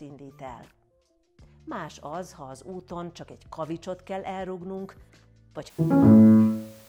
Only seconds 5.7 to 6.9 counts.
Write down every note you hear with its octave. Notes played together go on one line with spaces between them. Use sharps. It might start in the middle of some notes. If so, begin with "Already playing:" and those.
E3
C#4
A2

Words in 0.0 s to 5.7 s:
indít el. Más az, ha az úton csak egy kavicsot kell elrugnunk, vagy